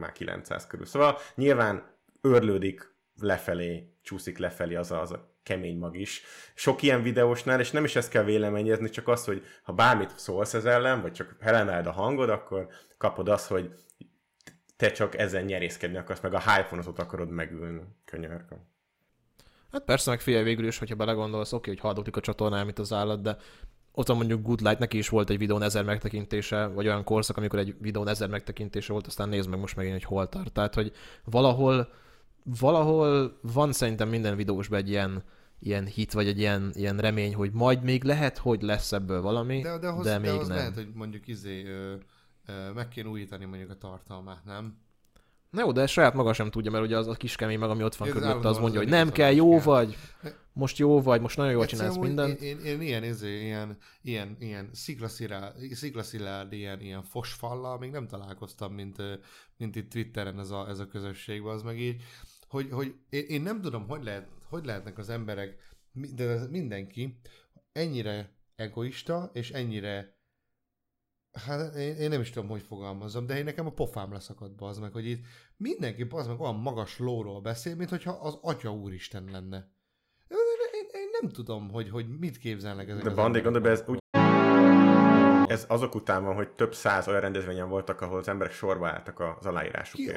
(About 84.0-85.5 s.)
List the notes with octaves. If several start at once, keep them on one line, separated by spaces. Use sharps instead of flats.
A2 E3 G3 C#4
G2